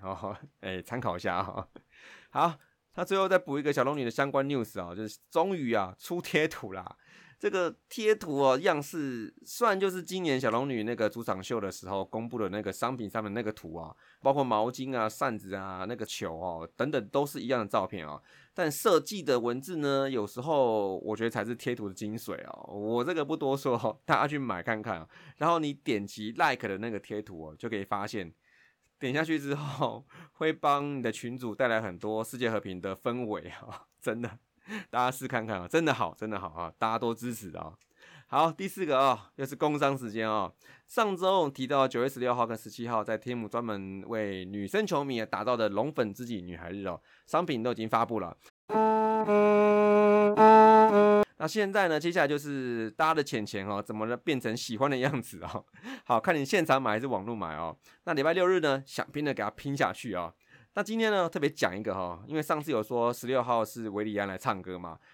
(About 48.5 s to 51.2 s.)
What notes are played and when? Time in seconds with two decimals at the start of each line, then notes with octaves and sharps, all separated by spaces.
48.70 A3
49.26 G#3
50.37 A3
50.92 G#3